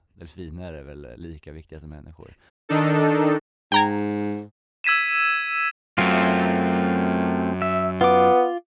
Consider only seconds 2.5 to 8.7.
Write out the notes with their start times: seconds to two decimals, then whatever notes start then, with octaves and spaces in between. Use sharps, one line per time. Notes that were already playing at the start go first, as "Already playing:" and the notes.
2.69 D#3 D4 D#4 A4
3.72 G#2 G5 A#5 G#6
4.84 E6 G#6 B6 D#7 E7
5.98 F#2 A3 C4 F4
7.62 E5
8.01 B3 F4 D6